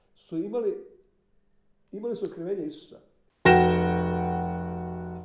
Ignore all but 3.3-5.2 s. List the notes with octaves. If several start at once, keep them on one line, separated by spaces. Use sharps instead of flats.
F1 F#4 G5 A#6 E7